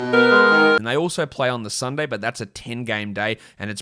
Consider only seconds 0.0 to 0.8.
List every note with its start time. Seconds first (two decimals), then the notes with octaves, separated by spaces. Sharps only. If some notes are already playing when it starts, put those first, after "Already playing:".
Already playing: B2
0.11 B3 A#4
0.30 G#3
0.51 D#3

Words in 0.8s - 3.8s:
And they also play on the Sunday, but that's a 10 game day and it's